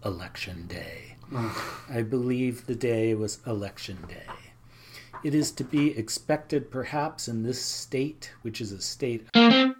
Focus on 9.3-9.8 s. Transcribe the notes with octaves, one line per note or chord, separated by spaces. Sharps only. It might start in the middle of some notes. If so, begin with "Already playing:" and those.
A#3
C4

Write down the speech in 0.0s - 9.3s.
Election Day? I believe the day was Election Day. It is to be expected, perhaps, in this state, which is a state